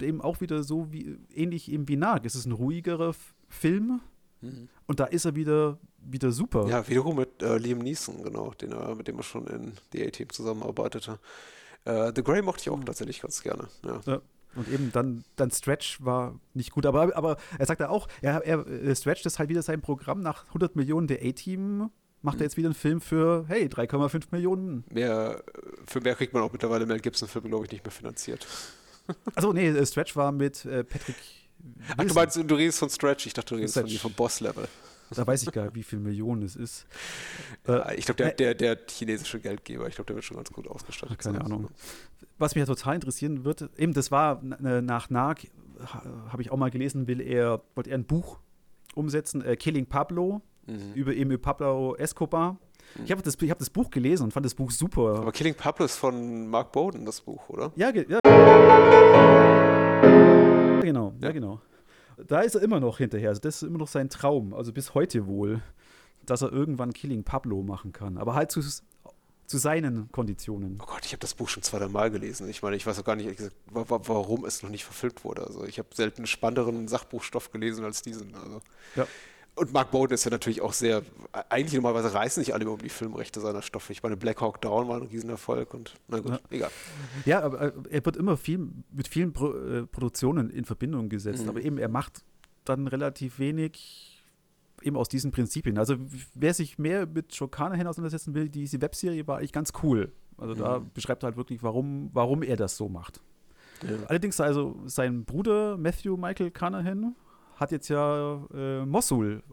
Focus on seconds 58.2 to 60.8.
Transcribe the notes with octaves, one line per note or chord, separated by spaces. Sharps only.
G#2 E3 A3 C#4 G#4 A#4
A4 B4
A4 B4
A#4
A4 B4
G#2 E3 A3 C#4 B4 C#5
C3 F3 G#3 C4 D#4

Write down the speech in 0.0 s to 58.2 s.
eben auch wieder so wie ähnlich eben wie Nag. Es ist ein ruhigerer Film Mhm. Und da ist er wieder, wieder super. Ja, wiederum mit äh, Liam Neeson, genau, den er, mit dem er schon in The A-Team zusammenarbeitete. Äh, The Grey mochte ich auch mhm. tatsächlich ganz gerne. Ja. ja. Und eben dann, dann Stretch war nicht gut. Aber, aber er sagt ja auch, er, er äh, Stretch ist halt wieder sein Programm nach 100 Millionen der A-Team. Macht mhm. er jetzt wieder einen Film für, hey, 3,5 Millionen. Mehr, für mehr kriegt man auch mittlerweile Mel Gibson-Filme, glaube ich, nicht mehr finanziert. Also nee, äh, Stretch war mit äh, Ach, du meinst, du redest von Stretch, ich dachte, du redest von, vom Boss-Level. Da weiß ich gar nicht, wie viele Millionen es ist. Äh, ich glaube, der, der, der, chinesische Geldgeber, ich glaube, der wird schon ganz gut ausgestattet. Keine sein. Ahnung. Was mich ja total interessieren wird, eben, das war nach Nag, habe ich auch mal gelesen, will er, wollte er ein Buch umsetzen, äh, Killing Pablo, mhm. über eben Pablo Escobar. Mhm. Ich habe das, hab das Buch gelesen und fand das Buch super. Aber Killing Pablo ist von Mark Bowden, das Buch, oder? Ja, ja